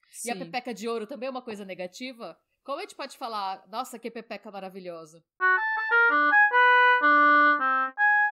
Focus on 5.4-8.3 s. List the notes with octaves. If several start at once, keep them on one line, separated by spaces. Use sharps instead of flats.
F#4
A5
A5
A#4
D4
G#5
B4
D4
C4
G#5